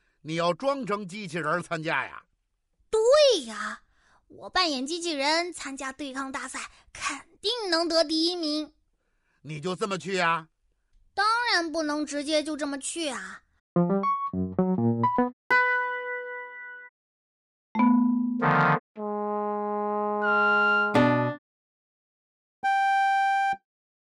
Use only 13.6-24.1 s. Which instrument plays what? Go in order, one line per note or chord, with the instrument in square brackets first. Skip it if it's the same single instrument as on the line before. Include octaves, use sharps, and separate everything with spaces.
[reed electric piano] F3
G3
C#6
F#2
F#3
A#2
B5
B3
[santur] B4
[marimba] A3 B3
[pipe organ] D3 D#3 F3
[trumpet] G#3
[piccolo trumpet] F6
[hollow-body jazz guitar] B2 [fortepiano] D4
[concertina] G5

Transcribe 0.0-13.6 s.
你要装成机器人参加呀？对呀。我扮演机器人参加对抗大赛，肯定能得第一名。你就这么去呀？当然不能直接就这么去啊！